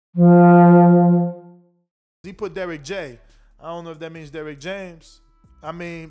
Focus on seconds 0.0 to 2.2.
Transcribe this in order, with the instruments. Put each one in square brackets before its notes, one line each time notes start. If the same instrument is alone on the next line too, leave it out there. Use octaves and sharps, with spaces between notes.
[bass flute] F3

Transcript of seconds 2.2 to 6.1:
he put Derrick J. I don't know if that means Derrick James. I mean,